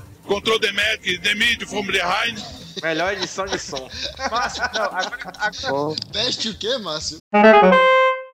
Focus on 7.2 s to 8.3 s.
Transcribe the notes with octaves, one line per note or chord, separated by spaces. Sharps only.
G#3
A3
G#4
F#3
C5